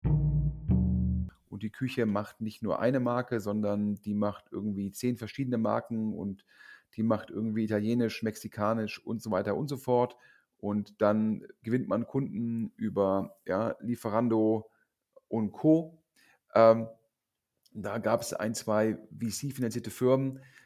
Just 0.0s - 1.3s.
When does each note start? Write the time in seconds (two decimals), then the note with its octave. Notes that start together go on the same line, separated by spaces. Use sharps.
0.04 A#1 D3 D#3
0.68 D#2 B2 F#3 D4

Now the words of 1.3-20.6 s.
und die Küche macht nicht nur eine Marke, sondern die macht irgendwie zehn verschiedene Marken und die macht irgendwie italienisch, mexikanisch und so weiter und so fort. Und dann gewinnt man Kunden über ja, Lieferando und Co. Ähm, da gab es ein, zwei VC-finanzierte Firmen.